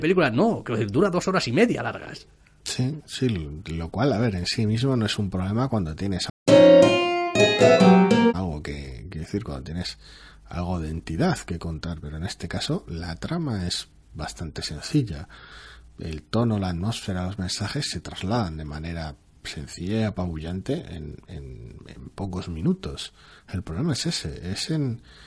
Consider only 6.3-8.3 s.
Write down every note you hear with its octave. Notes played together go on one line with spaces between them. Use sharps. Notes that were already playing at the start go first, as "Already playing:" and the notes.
F2 C#4 D#4
F4
G#4 D#5
F2 B3 E5
F#3 G4
A#3